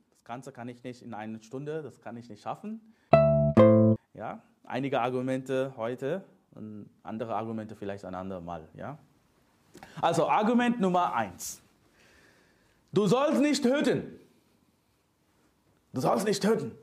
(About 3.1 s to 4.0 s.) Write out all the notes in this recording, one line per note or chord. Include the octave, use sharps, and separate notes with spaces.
D2 E5
A2 C5